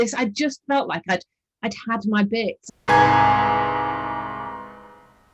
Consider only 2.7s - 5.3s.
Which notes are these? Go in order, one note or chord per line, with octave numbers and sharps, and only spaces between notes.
C2 G#2 B4 G#5 A#5 G#6